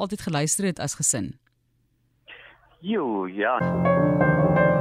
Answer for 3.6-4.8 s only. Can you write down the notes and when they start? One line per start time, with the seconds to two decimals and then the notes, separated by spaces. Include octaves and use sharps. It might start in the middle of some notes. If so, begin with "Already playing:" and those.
Already playing: F1 C5
3.74 F1
3.85 C#5
3.97 D3
4.21 D#2 C5
4.39 C#5
4.44 F1
4.56 C5 D5